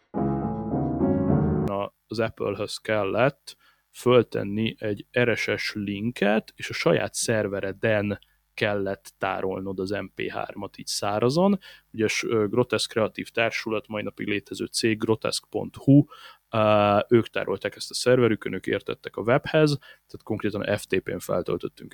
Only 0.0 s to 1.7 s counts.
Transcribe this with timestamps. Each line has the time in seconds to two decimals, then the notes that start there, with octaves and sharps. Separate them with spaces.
0.14 C#2 C#3 E3 G#3
0.42 A2 E3 A3
0.71 D#2 C#3 E3 B3 D#4
0.99 G#1 F#2 D#3 F#3 C#4
1.28 E1 D#2 D#3 F#3 A3